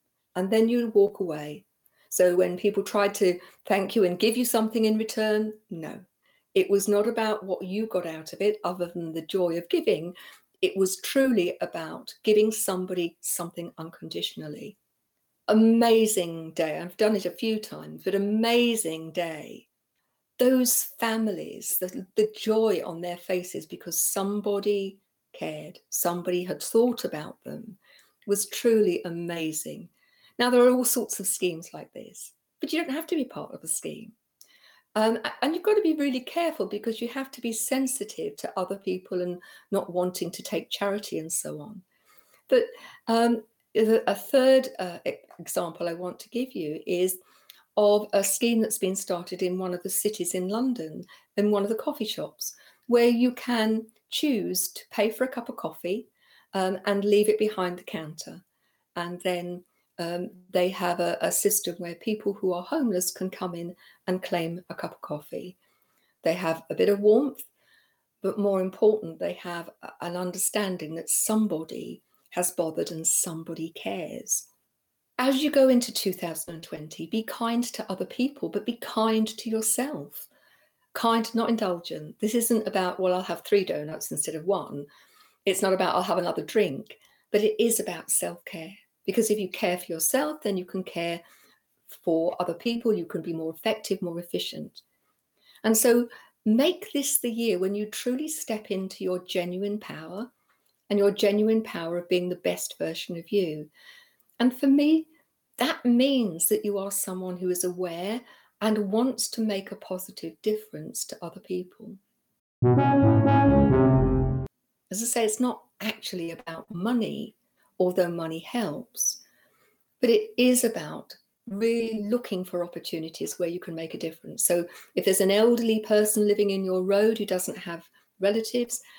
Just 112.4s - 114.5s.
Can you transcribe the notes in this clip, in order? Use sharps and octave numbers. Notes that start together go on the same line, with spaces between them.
B2
C#4
A2
C#4
C#2
C3
F1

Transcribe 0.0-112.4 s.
And then you walk away. So when people tried to thank you and give you something in return, no. It was not about what you got out of it, other than the joy of giving. It was truly about giving somebody something unconditionally. Amazing day. I've done it a few times, but amazing day. Those families, the, the joy on their faces because somebody cared, somebody had thought about them, was truly amazing. Now, there are all sorts of schemes like this, but you don't have to be part of a scheme. Um, and you've got to be really careful because you have to be sensitive to other people and not wanting to take charity and so on. But um, a third uh, example I want to give you is of a scheme that's been started in one of the cities in London, in one of the coffee shops, where you can choose to pay for a cup of coffee um, and leave it behind the counter. And then um, they have a, a, system where people who are homeless can come in and claim a cup of coffee. They have a bit of warmth, but more important, they have an understanding that somebody has bothered and somebody cares. As you go into 2020, be kind to other people, but be kind to yourself. Kind, not indulgent. This isn't about, well, I'll have three donuts instead of one. It's not about, I'll have another drink, but it is about self care because if you care for yourself, then you can care for other people, you can be more effective, more efficient. And so make this the year when you truly step into your genuine power and your genuine power of being the best version of you. And for me, that means that you are someone who is aware and wants to make a positive difference to other people.